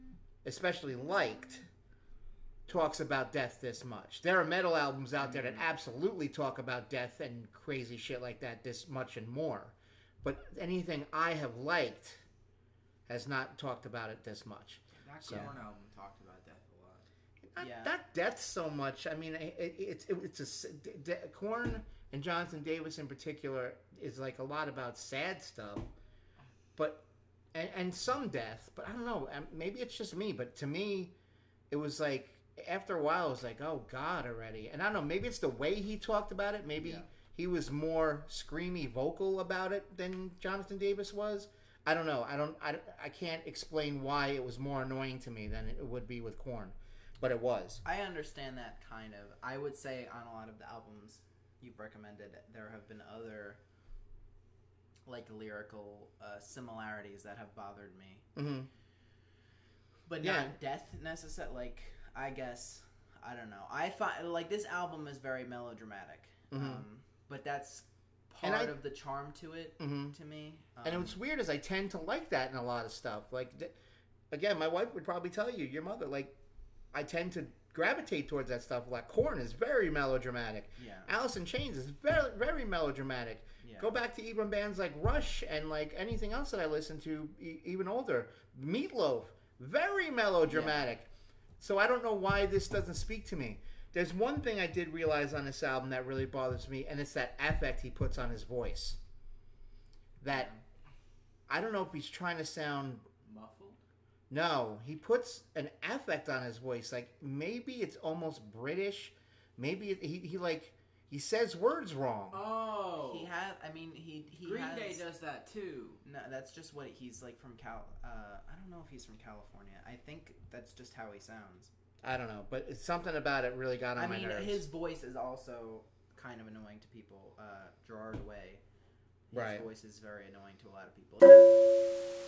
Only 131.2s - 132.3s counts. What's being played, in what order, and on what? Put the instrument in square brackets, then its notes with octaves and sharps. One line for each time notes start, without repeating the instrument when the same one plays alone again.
[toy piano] F4 C#5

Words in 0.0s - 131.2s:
especially liked, talks about death this much. There are metal albums out there that absolutely talk about death and crazy shit like that this much and more. But anything I have liked has not talked about it this much. That So- Korn album talked about death a lot. Not, Yeah. not death so much. I mean, it, it, it's it, it's a s- d- d- Korn and Jonathan Davis in particular is like a lot about sad stuff, but and, and some death. But I don't know. um, Maybe it's just me. But to me, it was like after a while, it was like, oh God, already. And I don't know. Maybe it's the way he talked about it. Maybe Yeah. he was more screamy vocal about it than Jonathan Davis was. I don't know. I don't. I, I can't explain why it was more annoying to me than it would be with Korn, but it was. I understand that kind of. I would say on a lot of the albums you've recommended, there have been other like lyrical uh, similarities that have bothered me, hmm but Yeah. not death necessarily. Like I guess I don't know. I find like this album is very melodramatic, Mhm. um, but that's part I- of the charm to it. hmm To me, and Um, what's weird is I tend to like that in a lot of stuff. Like, th- again, my wife would probably tell you, your mother, like, I tend to gravitate towards that stuff. Like, Korn is very melodramatic. yeah, Alice in Chains is very, very melodramatic. yeah. Go back to even bands like Rush and like anything else that I listen to, e- even older. Meatloaf, very melodramatic. So I don't know why this doesn't speak to me. There's one thing I did realize on this album that really bothers me, and it's that affect he puts on his voice. That I don't know if he's trying to sound. Muffled? No, he puts an affect on his voice. Like maybe it's almost British. Maybe he he like he says words wrong. Oh! He has. I mean, he he Green has, Day does that too. No, that's just what he's like from Cal. Uh, I don't know if he's from California. I think that's just how he sounds. I don't know, but it's something about it really got on I my mean, nerves. his voice is also kind of annoying to people. Uh, Gerard Way, his Right. voice is very annoying to a lot of people.